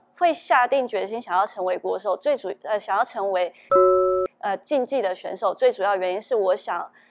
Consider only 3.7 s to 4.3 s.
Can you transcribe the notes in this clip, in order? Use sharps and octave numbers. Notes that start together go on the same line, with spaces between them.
F#4 C#5 E6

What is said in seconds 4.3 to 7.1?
呃，竞技的选手最主要原因是，我想，